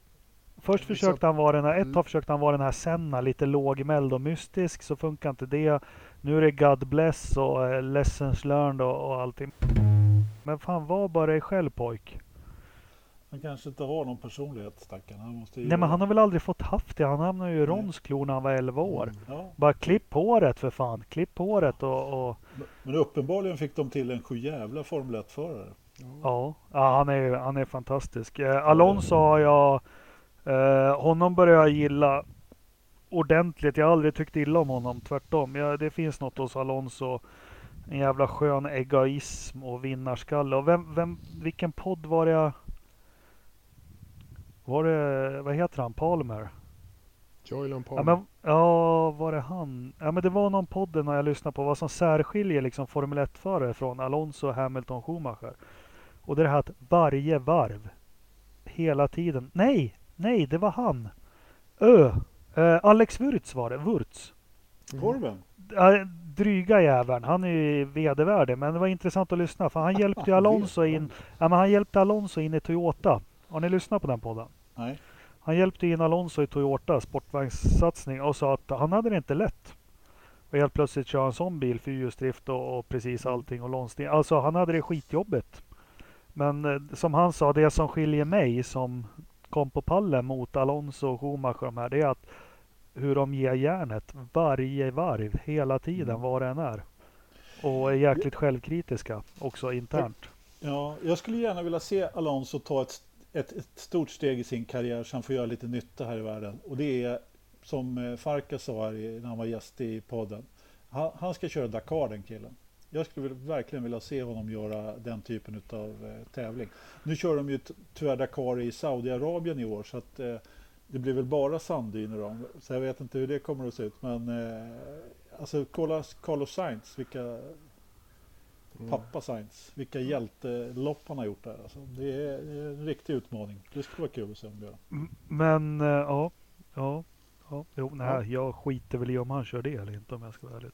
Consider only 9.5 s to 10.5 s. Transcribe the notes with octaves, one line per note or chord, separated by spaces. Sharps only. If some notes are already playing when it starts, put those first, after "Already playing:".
B2
A2
G#2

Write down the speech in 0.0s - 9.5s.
Först försökte han vara den här, ett Mm. tag försökte han vara den här Senna, lite lågmäld och mystisk. Så funkar inte det. Nu är det God bless och eh, lessons learned och, och allting.